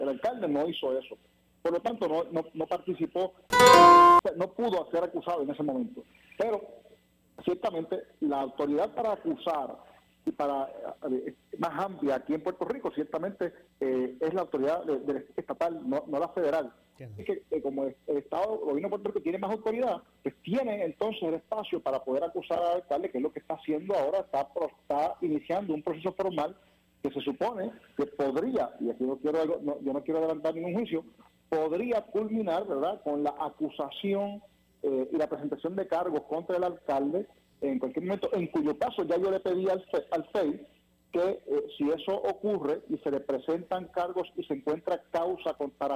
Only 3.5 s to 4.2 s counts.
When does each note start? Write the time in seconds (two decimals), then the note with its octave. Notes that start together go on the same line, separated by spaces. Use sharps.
3.53 B4
3.59 B3
3.66 C5
3.73 F4